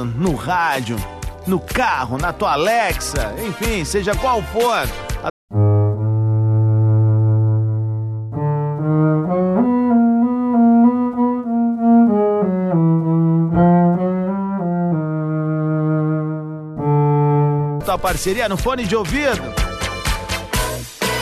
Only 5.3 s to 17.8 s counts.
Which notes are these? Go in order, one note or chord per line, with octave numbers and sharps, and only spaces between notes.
G#2
A2
D3
D#3
F#3
B3
A#3
B3
A#3
B3
B3
A#3
A#3
G#3
F#3
E3
E3
F3
F#3
G3
F3
D#3
D3